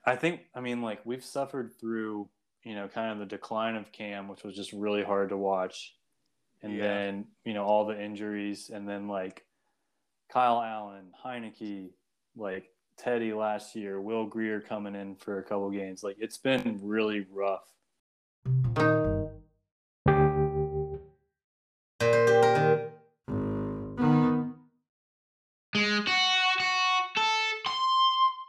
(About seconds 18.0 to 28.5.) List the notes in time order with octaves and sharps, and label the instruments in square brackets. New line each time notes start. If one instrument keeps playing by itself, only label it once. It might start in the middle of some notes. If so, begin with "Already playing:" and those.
[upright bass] C3
A#2 C4
[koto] D#3 D#4
[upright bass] G1
[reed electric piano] D2 G4
[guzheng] A#2
C5
G4
A#4
D#3
[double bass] G#1
D#3 B3
[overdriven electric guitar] G#3
F#4
F#4
A4
C6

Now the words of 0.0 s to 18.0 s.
I think, I mean, like we've suffered through, you know, kind of the decline of Cam, which was just really hard to watch. And Yeah. then, you know, all the injuries. And then, like Kyle Allen, Heinicke, like Teddy last year, Will Grier coming in for a couple games. Like it's been really rough